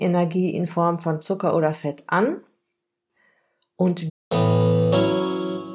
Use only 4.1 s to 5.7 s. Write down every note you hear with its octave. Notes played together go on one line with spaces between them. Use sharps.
A2 E3 B3
F#3 C#4 E4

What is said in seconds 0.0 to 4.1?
Energie in Form von Zucker oder Fett an und